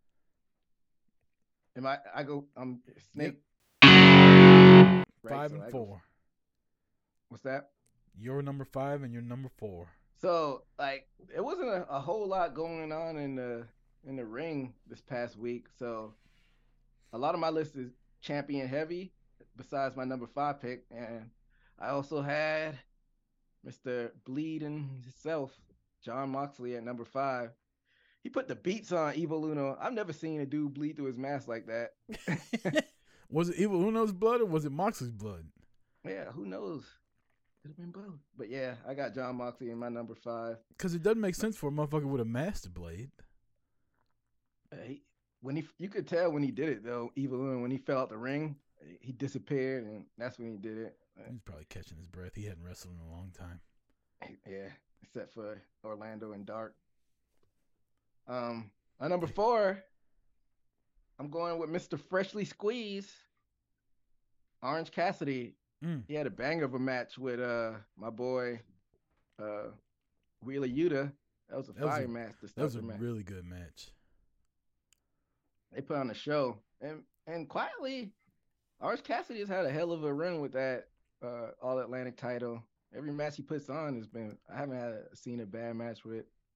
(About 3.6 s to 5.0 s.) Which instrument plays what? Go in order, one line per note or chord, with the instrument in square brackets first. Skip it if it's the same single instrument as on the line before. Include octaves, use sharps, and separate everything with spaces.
[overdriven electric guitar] C#3 F#3